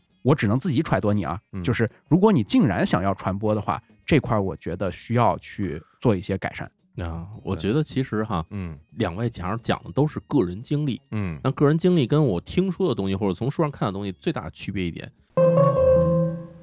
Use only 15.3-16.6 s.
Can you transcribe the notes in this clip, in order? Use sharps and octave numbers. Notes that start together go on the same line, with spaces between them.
E3 C5
C#3 C#5
E2 C5
E3